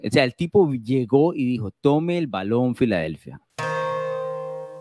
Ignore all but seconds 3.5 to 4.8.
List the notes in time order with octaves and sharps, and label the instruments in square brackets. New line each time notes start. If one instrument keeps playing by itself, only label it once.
[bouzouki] D#3 C5